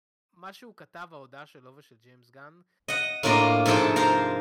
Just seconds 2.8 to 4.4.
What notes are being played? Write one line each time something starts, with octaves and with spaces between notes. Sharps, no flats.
D#5 F#5
A2 A#3 D4 F4 D5 D#5
G#2 C3 F3 A4 G5 A5
A#4 C5 F5 A#5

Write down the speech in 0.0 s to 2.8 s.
מה שהוא כתב ההודעה שלו ושל ג'יימס גן